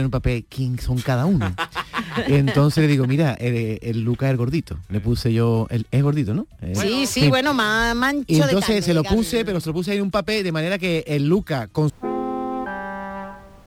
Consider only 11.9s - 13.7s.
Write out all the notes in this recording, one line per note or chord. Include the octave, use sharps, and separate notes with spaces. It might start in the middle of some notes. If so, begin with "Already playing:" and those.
A3 C4 F4 G#4
G3 G#5 G6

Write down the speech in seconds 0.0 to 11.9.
en un papel quién son cada uno. Y entonces le digo, mira, el, el Lucas es el gordito. Le puse yo, el, es gordito, ¿no? Eh, Sí, sí, bueno, más mancho Y de entonces carne, se lo carne. puse, pero se lo puse ahí en un papel de manera que el Lucas, con